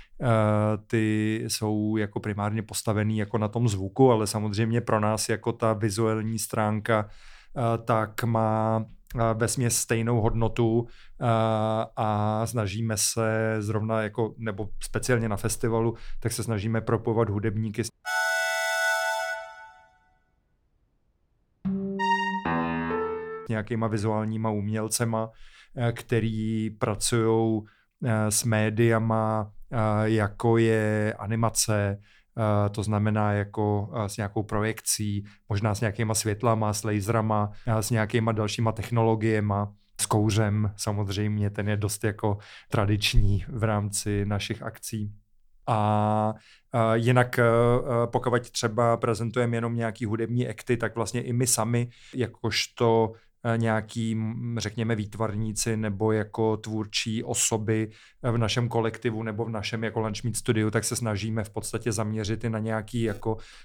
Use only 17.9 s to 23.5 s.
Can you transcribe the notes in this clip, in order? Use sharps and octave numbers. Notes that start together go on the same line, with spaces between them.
E5 F#5 A5
G3
A#5
E2
A4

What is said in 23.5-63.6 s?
nějakýma vizuálníma umělcema, který pracují s médiama, jako je animace, to znamená jako s nějakou projekcí, možná s nějakýma světlama, s laserama, s nějakýma dalšíma technologiemi s kouřem samozřejmě, ten je dost jako tradiční v rámci našich akcí. A, jinak, pokud třeba prezentujeme jenom nějaký hudební akty, tak vlastně i my sami, jakožto nějaký, řekněme, výtvarníci nebo jako tvůrčí osoby v našem kolektivu nebo v našem jako Lunch Meet studiu, tak se snažíme v podstatě zaměřit i na nějaký jako